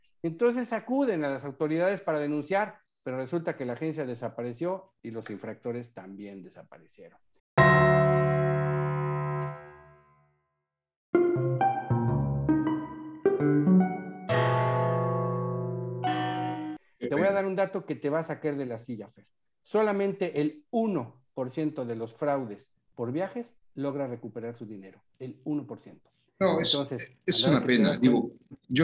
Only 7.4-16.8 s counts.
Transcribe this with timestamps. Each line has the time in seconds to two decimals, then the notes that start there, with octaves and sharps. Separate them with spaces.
7.58 D2 F#3 E5 C6 A#6
11.15 F4
11.36 C3
11.61 G5
11.90 A#2
12.08 C#2
12.49 D#4
12.67 B5
13.26 G4
13.40 D3
13.67 F#3
13.80 F#5
14.29 B2 F3 G#4 D#5 E5
16.04 D#4 F#5